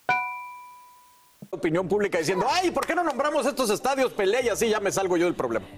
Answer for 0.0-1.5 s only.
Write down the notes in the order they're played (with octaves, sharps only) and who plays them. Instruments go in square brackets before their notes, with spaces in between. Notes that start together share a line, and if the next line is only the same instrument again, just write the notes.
[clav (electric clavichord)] F#5 [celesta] B5 D7